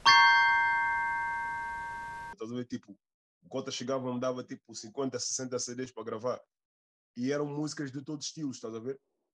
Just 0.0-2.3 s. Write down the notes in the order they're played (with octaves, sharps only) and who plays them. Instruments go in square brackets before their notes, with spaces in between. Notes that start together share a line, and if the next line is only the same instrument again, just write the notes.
[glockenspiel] A#5 C#6 G6 A6 C7